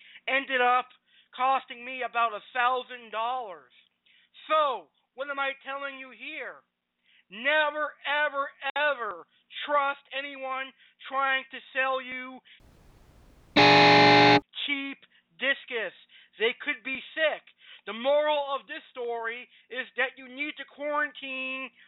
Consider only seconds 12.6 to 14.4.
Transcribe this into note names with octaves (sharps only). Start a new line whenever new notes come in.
D4 G#4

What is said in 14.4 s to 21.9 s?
cheap discus. They could be sick. The moral of this story is that you need to quarantine